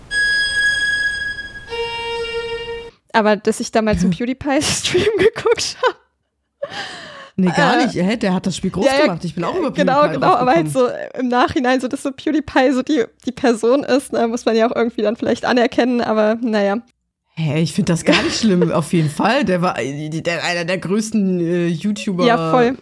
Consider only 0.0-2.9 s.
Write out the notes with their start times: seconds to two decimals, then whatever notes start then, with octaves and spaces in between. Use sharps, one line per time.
0.12 G#6
1.69 A#4